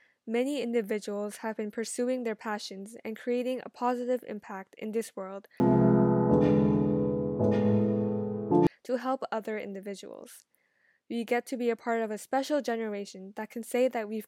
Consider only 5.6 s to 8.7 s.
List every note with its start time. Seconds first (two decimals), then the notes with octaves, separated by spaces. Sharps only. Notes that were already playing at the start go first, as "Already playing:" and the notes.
Already playing: C2 C3 F3 G#3 B3
6.29 E2 D3 G#3
7.39 A2 G#3 B3
8.50 D3 F3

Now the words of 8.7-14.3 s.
to help other individuals. We get to be a part of a special generation that can say that we've